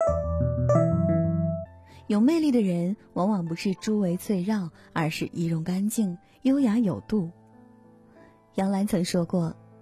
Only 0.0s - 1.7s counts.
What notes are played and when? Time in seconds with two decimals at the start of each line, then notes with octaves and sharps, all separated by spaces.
0.01 E5
0.07 E2 D5
0.24 E2
0.40 B2
0.58 B2
0.69 D5
0.75 E3 E5
0.91 F#2
1.09 E3
1.24 F#2